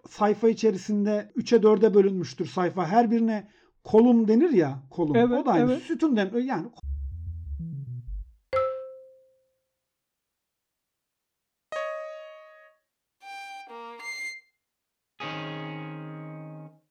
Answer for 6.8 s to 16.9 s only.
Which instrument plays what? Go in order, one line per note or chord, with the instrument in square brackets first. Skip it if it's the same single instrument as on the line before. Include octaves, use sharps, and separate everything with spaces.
[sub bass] C#2
C2
E2
E2
D2
E3
C#3
B2
G1
[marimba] C5 E6
[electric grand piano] C#5 D#5
[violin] G5
A#3
C7
[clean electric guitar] D#3 C4 C#4 G#4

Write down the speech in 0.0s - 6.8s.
sayfa içerisinde 3'e 4'e bölünmüştür sayfa. Her birine kolum denir ya kolum. Evet, o da aynı. evet. Sütun demek yani